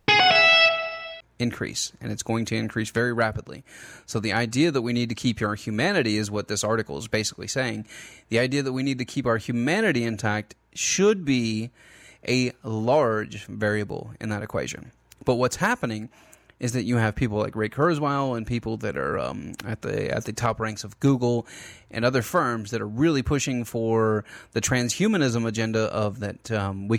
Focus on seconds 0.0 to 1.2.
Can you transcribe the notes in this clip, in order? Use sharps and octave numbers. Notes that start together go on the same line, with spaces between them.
G#4
F#5
E5